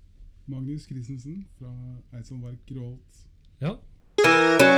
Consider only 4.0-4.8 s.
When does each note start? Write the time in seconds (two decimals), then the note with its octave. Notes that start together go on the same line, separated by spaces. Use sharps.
4.18 G#4
4.24 E3 A#4
4.60 F#3 C#4